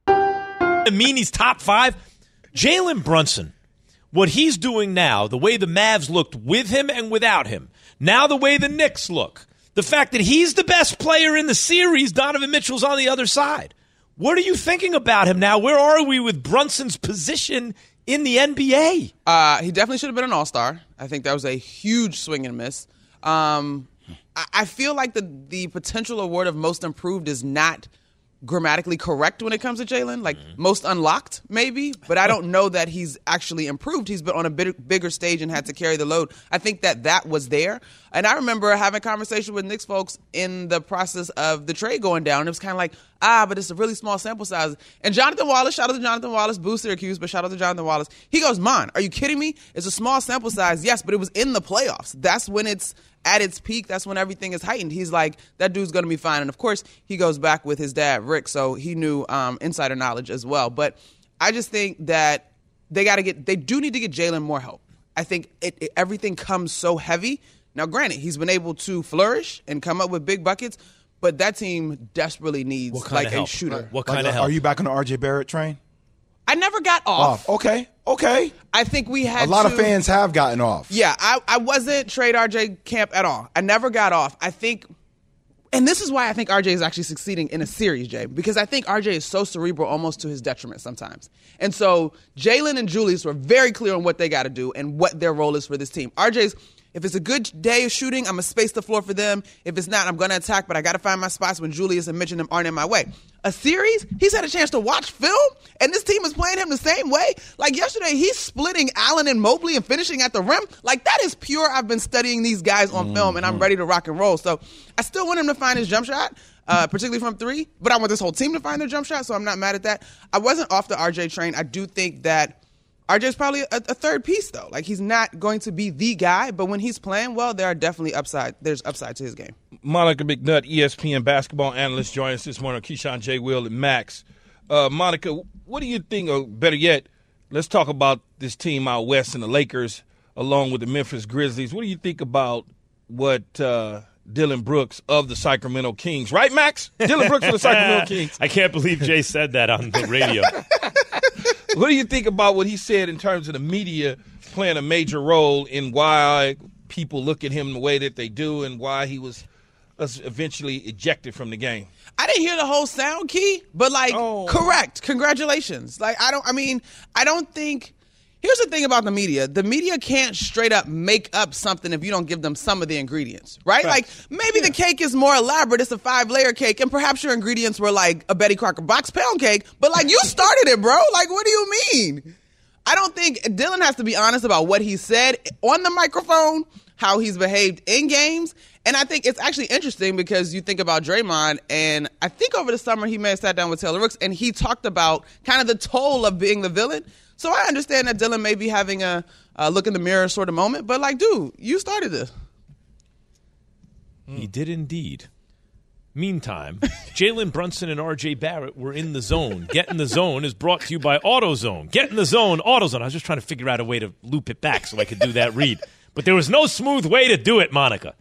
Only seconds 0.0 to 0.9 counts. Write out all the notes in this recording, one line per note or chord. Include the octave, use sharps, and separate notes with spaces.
G4
F4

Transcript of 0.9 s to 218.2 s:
of mean he's top five? Jalen Brunson, what he's doing now, the way the Mavs looked with him and without him, now the way the Knicks look, the fact that he's the best player in the series, Donovan Mitchell's on the other side. What are you thinking about him now? Where are we with Brunson's position in the NBA? Uh, he definitely should have been an All Star. I think that was a huge swing and miss. Um, I, I feel like the the potential award of most improved is not grammatically correct when it comes to Jalen. Like most unlocked, maybe, but I don't know that he's actually improved. He's been on a big, bigger stage and had to carry the load. I think that that was there. And I remember having a conversation with Knicks folks in the process of the trade going down. It was kind of like, ah, but it's a really small sample size. And Jonathan Wallace, shout out to Jonathan Wallace, boo Syracuse, but shout out to Jonathan Wallace. He goes, "Man, are you kidding me? It's a small sample size, yes, but it was in the playoffs. That's when it's at its peak. That's when everything is heightened. He's like, that dude's going to be fine. And of course, he goes back with his dad, Rick, so he knew um, insider knowledge as well. But I just think that they got to get, they do need to get Jalen more help. I think it, it, everything comes so heavy. Now, granted, he's been able to flourish and come up with big buckets, but that team desperately needs like a shooter. What Like, kind of uh, help? Are you back on the RJ Barrett train? I never got off. Off. Okay. Okay. I think we had A lot of fans have gotten off. Yeah, I, I wasn't trade RJ camp at all. I never got off. I think, and this is why I think RJ is actually succeeding in a series, Jay, because I think RJ is so cerebral almost to his detriment sometimes. And so Jalen and Julius were very clear on what they got to do and what their role is for this team. RJ's. If it's a good day of shooting, I'm gonna space the floor for them. If it's not, I'm gonna attack, but I gotta find my spots when Julius and Mitch and them aren't in my way. A series, he's had a chance to watch film, and this team is playing him the same way. Like yesterday, he's splitting Allen and Mobley and finishing at the rim. Like that is pure. I've been studying these guys on film, and I'm ready to rock and roll. So I still want him to find his jump shot. Uh, particularly from three, but I want this whole team to find their jump shot, so I'm not mad at that. I wasn't off the RJ train. I do think that RJ's probably a, a third piece though. Like he's not going to be the guy, but when he's playing well, there are definitely upside. There's upside to his game. Monica McNutt, ESPN basketball analyst, joins us this morning. Keyshawn J. Will and Max. Uh, Monica, what do you think, or better yet, let's talk about this team out west and the Lakers, along with the Memphis Grizzlies. What do you think about what uh, Dillon Brooks of the Sacramento Kings, right, Max? Dillon Brooks of the Sacramento Kings. I can't believe Jay said that on the radio. what do you think about what he said in terms of the media playing a major role in why people look at him the way that they do and why he was uh, eventually ejected from the game? I didn't hear the whole sound key, but like, correct. Congratulations. Like, I don't. I mean, I don't think. Here's the thing about the media: the media can't straight up make up something if you don't give them some of the ingredients, right? Like, maybe the cake is more elaborate; it's a five layer cake, and perhaps your ingredients were like a Betty Crocker box pound cake. But like, you started it, bro. Like, what do you mean? I don't think Dillon has to be honest about what he said on the microphone, how he's behaved in games. And I think it's actually interesting because you think about Draymond, and I think over the summer he may have sat down with Taylor Rooks and he talked about kind of the toll of being the villain. So I understand that Dillon may be having a, a look in the mirror sort of moment, but like, dude, you started this. He did indeed. Meantime, Jalen Brunson and RJ Barrett were in the zone. Get in the zone is brought to you by AutoZone. Get in the zone, AutoZone. I was just trying to figure out a way to loop it back so I could do that read. But there was no smooth way to do it, Monica.